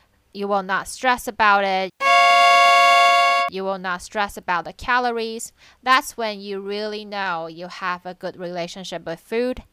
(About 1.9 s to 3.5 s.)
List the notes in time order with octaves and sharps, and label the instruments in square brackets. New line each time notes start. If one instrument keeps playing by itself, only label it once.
[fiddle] C#5 F5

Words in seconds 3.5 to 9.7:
You will not stress about the calories. That's when you really know you have a good relationship with food.